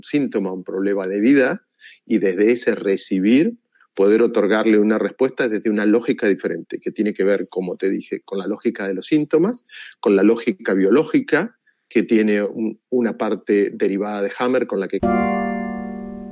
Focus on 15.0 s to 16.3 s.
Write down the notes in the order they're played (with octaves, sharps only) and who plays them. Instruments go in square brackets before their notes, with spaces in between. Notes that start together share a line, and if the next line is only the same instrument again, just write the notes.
[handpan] G3 A#3 F4 F#4 D5 F5